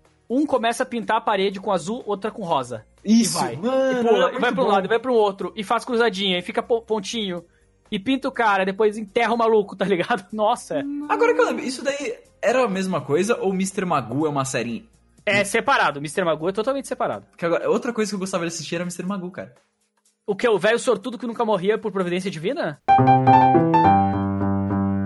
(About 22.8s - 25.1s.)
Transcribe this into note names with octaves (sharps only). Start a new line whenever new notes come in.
G5
C3
G5
C3 G5
A5
G5
E3
A5
G2 G5
G2
G2
G2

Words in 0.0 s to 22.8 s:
Um começa a pintar a parede com azul, outra com rosa. Isso, e vai. Mano, e pula, é vai pro um lado, vai pro outro, e faz cruzadinha, e fica pontinho e pinta o cara, depois enterra o maluco, tá ligado? Nossa. Agora que eu lembro, isso daí era a mesma coisa ou Mr. Magoo é uma série É separado, Mr. Magoo é totalmente separado. Que agora, outra coisa que eu gostava de assistir era Mr. Magoo, cara. O que? O velho sortudo que nunca morria por providência divina?